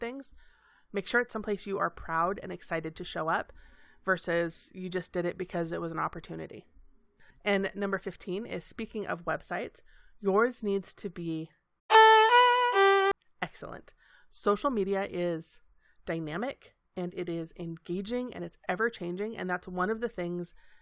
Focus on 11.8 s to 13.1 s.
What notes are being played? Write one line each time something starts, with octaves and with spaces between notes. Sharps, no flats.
A4
B4
G4